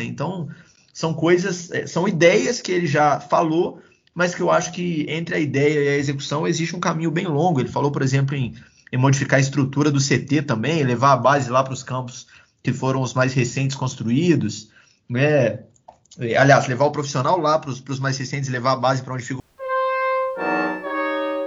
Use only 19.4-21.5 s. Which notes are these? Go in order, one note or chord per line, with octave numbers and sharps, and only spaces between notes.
C5
E2 F#3 D#4 A#4 A5
D#4 G4 C#5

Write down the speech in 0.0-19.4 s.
Então, são coisas, é, são ideias que ele já falou, mas que eu acho que entre a ideia e a execução existe um caminho bem longo. Ele falou, por exemplo, em, em modificar a estrutura do CT também, levar a base lá para os campos que foram os mais recentes construídos, né? Aliás, levar o profissional lá para os mais recentes, levar a base para onde fica